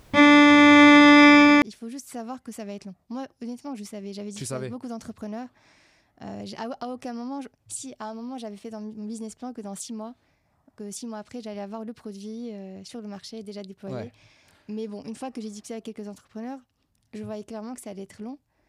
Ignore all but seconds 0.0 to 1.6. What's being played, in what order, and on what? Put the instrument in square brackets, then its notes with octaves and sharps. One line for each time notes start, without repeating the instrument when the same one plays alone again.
[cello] D4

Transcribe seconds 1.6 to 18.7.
Il faut juste savoir que ça va être long. Moi, honnêtement, je savais. J'avais discuté avec beaucoup d'entrepreneurs. Euh, à, à aucun moment, je- si à un moment, j'avais fait dans mon business plan que dans six mois, que six mois après, j'allais avoir le produit euh, sur le marché déjà déployé. Ouais. Mais bon, une fois que j'ai discuté avec quelques entrepreneurs, je voyais clairement que ça allait être long.